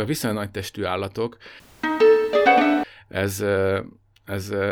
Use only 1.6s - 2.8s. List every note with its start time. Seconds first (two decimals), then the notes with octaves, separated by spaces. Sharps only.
1.83 D#4
2.00 A4
2.33 G#4 D5
2.46 C#4 B4 C5 F#5
2.58 D4 E5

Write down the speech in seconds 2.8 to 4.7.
ez, ez,